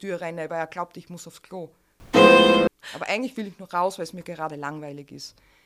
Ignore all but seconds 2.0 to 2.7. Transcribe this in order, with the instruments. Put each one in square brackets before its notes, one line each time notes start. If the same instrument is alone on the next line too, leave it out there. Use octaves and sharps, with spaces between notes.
[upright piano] A2 F3 G#3 B3 D#4 [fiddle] C5